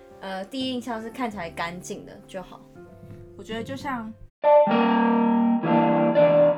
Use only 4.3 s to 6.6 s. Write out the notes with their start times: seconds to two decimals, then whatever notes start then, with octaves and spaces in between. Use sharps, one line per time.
4.44 D5 A5
4.67 G3 A#3 A#4
5.63 E3 G3 A#3 D4
6.15 E2 C#3 D4 D5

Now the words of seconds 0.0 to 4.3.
呃，第一印象是看起来干净的就好。我觉得就像